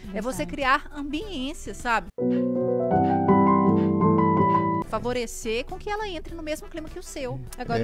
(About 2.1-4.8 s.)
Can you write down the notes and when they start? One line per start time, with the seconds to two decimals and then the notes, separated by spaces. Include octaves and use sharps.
2.18 B2 F#3 B3 B4
2.36 C5
2.55 B2 F#3 B3 C5
2.68 B4
2.80 E5
2.91 G2 E3 G3 C4 F#5
3.10 G5
3.27 G2 E3 G3 C4 B5
3.47 C6
3.65 G2 E3 A3
4.00 G2 E3 A3 C6
4.18 B5
4.36 A2 E3 G3 B5
4.55 B5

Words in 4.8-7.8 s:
Favorecer com que ela entre no mesmo clima que o seu. Agora, É.